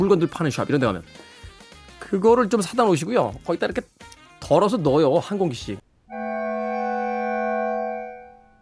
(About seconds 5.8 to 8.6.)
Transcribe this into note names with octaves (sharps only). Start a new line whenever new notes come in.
A3 B4 F#5 G5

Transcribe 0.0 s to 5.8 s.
물건들 파는 샵 이런 데 가면 그거를 좀 사다 놓으시고요. 거기다 이렇게 덜어서 넣어요 한 공기씩.